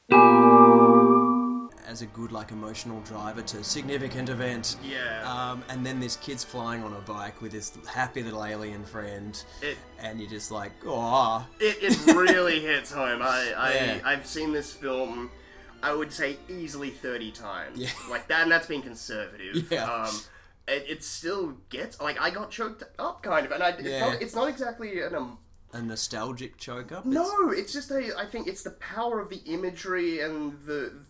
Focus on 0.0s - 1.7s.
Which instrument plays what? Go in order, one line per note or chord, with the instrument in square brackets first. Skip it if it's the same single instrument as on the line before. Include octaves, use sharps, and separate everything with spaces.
[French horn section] A#2 A#3 [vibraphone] B3 [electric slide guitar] G4 G#5 [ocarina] D6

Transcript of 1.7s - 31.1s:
as a good like emotional driver to significant event. Yeah. Um, and then this kid's flying on a bike with this happy little alien friend, It- and you're just like, oh, It, it really hits home. I, I Yeah. I've seen this film, I would say easily thirty times. Yeah. Like that, and that's being conservative. Yeah. Um, it, it still gets like I got choked up kind of, and I, it's, Yeah. not, it's not exactly an um, a nostalgic choke up. no. It's just a. I think it's the power of the imagery and the